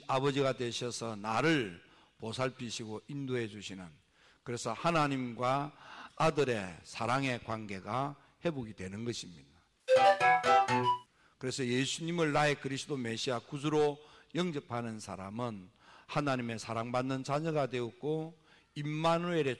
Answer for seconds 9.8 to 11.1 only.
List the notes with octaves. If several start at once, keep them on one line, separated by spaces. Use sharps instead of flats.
C5
B3 E4 G4
D5
E3 F#5
B3 E4 G4
B2 A5
B5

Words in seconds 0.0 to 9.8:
아버지가 되셔서 나를 보살피시고 인도해 주시는 그래서 하나님과 아들의 사랑의 관계가 회복이 되는 것입니다.